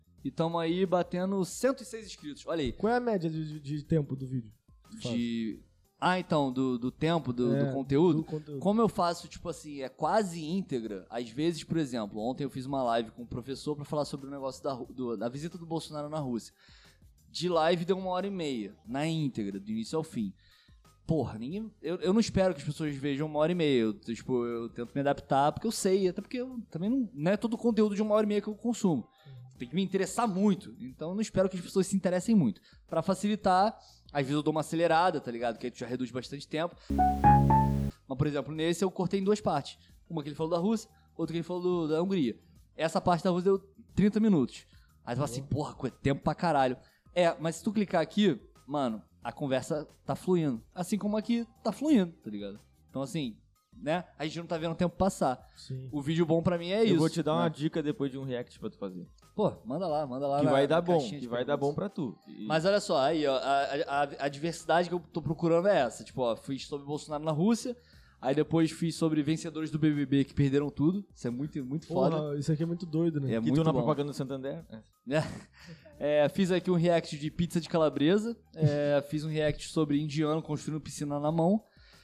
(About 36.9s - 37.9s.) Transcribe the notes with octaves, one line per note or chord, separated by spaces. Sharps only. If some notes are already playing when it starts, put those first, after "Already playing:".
Already playing: C#2 C#3 G#3 C#4
F#5
C#2 C#3 G#3 C#4 G#5
A5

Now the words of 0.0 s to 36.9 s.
e tamo aí batendo 106 inscritos. Olha aí. Qual é a média de, de- de tempo do vídeo? De. Ah, então, do, do tempo, do, É, do conteúdo. do conteúdo. Como eu faço, tipo assim, é quase íntegra. Às vezes, por exemplo, ontem eu fiz uma live com um professor pra falar sobre o negócio da, do- da visita do Bolsonaro na Rússia. De live deu uma hora e meia, na íntegra, do início ao fim. Porra, ninguém. Eu, eu não espero que as pessoas vejam uma hora e meia. Eu, tipo, eu tento me adaptar porque eu sei, até porque eu também não, não é todo o conteúdo de uma hora e meia que eu consumo. Tem que me interessar muito. Então eu não espero que as pessoas se interessem muito. Pra facilitar, às vezes eu dou uma acelerada, tá ligado? Que aí tu já reduz bastante tempo.